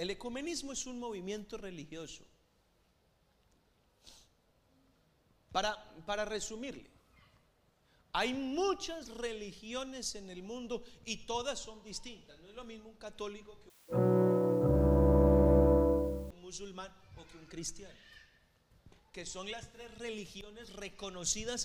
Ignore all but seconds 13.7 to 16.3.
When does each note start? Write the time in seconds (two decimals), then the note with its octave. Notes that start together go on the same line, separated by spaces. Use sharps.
13.91 B2 F#3 D4 E4 B4
14.62 C#2 G3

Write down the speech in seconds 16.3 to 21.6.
un musulmán o que un cristiano. Que son las tres religiones reconocidas